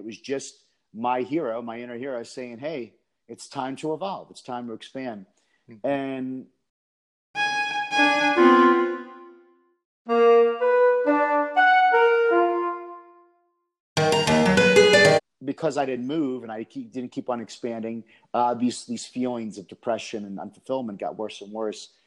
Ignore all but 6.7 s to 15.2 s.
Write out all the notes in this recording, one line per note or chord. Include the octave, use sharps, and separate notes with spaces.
G#5
D4 G#5
B3 C4 F4
A#3
B4
D4
F#5
A#4
F4
D#3
A#5
D#2
F#3
B4
G#4
D5
D#3